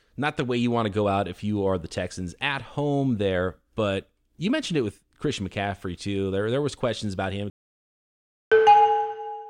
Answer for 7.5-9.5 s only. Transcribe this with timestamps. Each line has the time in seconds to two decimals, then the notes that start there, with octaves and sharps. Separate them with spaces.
8.52 A4
8.67 G#5